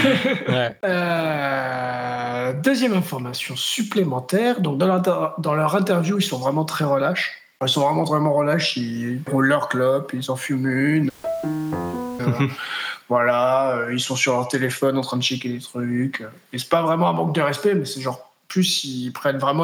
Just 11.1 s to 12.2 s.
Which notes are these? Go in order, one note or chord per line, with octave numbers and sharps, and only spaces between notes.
E5
D#3
F2
B3